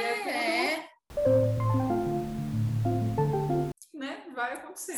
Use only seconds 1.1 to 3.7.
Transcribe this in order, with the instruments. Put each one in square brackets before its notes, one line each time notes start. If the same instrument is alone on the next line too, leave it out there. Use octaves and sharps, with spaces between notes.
[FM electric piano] D5
A2 C4 C5
A2
A2 C6
C4 A5
G5
A3 F4 F5
D3
A3
D3
A2
A2
C4 F4 F5
A3
D3 A4 A5
D3 G4 G5
C4 F4 F5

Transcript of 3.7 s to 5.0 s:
né? Vai acontecendo.